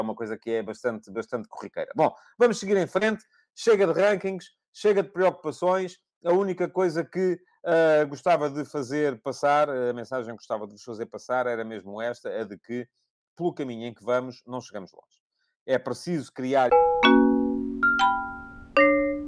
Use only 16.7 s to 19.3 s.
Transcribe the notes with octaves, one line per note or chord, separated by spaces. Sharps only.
B4 G#5
A#3 C#4 F#4
F6
G5 B5
D4 C#5 A#6 C7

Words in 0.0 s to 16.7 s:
é uma coisa que é bastante, bastante corriqueira. Bom, vamos seguir em frente. Chega de rankings, chega de preocupações. A única coisa que uh, gostava de fazer passar, a mensagem que gostava de vos fazer passar era mesmo esta: é de que, pelo caminho em que vamos, não chegamos longe. É preciso criar